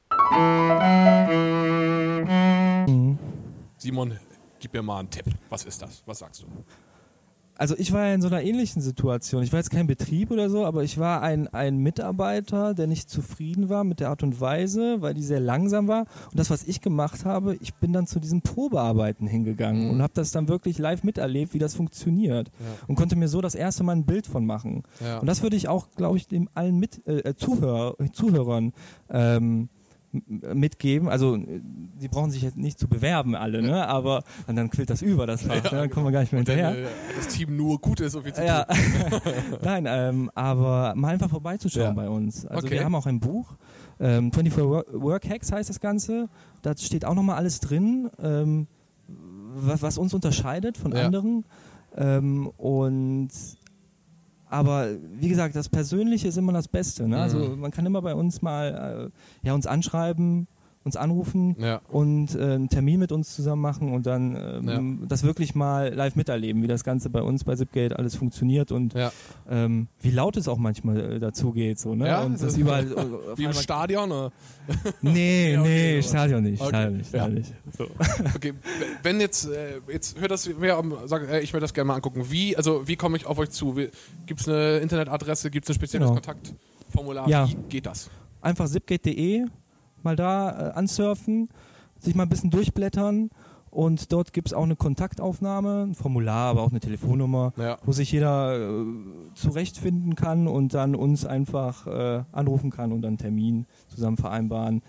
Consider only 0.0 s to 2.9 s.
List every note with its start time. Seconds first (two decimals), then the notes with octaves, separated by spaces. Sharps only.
0.11 E6
0.19 C#6
0.25 B5
0.32 E3 A5
0.57 B5
0.69 E5
0.80 F#3 F#5
1.06 E5
1.30 E3
2.27 F#3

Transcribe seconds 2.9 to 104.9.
Mhm. Simon, gib mir mal einen Tipp. Was ist das? Was sagst du? Also ich war ja in so einer ähnlichen Situation. Ich war jetzt kein Betrieb oder so, aber ich war ein, ein Mitarbeiter, der nicht zufrieden war mit der Art und Weise, weil die sehr langsam war. Und das, was ich gemacht habe, ich bin dann zu diesen Probearbeiten hingegangen Mhm. und habe das dann wirklich live miterlebt, wie das funktioniert. Ja. Und konnte mir so das erste Mal ein Bild von machen. Ja. Und das würde ich auch, glaube ich, dem allen mit, äh, Zuhörer, Zuhörern ähm, mitgeben. Also äh, die brauchen sich jetzt nicht zu bewerben alle, ne? aber und dann quillt das über das Fach, ne? dann kommen wir gar nicht mehr hinterher. wenn äh, das Team nur gut ist, so viel zu Ja, tun. nein, ähm, aber mal einfach vorbeizuschauen Ja. bei uns. Also Okay. wir haben auch ein Buch, ähm, 24 Work, Work Hacks heißt das Ganze. Da steht auch nochmal alles drin, ähm, was, was uns unterscheidet von Ja. anderen. Ähm, und aber wie gesagt, das Persönliche ist immer das Beste. Ne? Also Mhm. man kann immer bei uns mal äh, ja, uns anschreiben, uns anrufen Ja. und äh, einen Termin mit uns zusammen machen und dann ähm, das wirklich mal live miterleben, wie das Ganze bei uns bei Zipgate alles funktioniert und Ja. ähm, wie laut es auch manchmal äh, dazu geht. So, ne? Ja, und das überall, äh, Wie im Stadion? Oder? Nee, Ja, okay, nee, aber- Stadion nicht. Okay, Stadion nicht, ja. Stadion nicht. So. Okay, wenn jetzt, äh, jetzt hört das wer sagt, ey, ich möchte das gerne mal angucken. Wie, also wie komme ich auf euch zu? Gibt es eine Internetadresse? Gibt es ein spezielles Genau. Kontaktformular? Ja. Wie geht das? Einfach zipgate.de mal da äh, ansurfen, sich mal ein bisschen durchblättern und dort gibt es auch eine Kontaktaufnahme, ein Formular, aber auch eine Telefonnummer, Ja. wo sich jeder äh, zurechtfinden kann und dann uns einfach äh, anrufen kann und dann einen Termin zusammen vereinbaren.